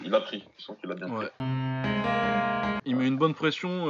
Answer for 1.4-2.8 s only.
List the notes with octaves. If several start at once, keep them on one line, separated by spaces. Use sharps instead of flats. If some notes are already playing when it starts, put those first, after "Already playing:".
Already playing: C3
G#3
A#3
G#3
G#3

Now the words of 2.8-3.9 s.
il met une bonne pression.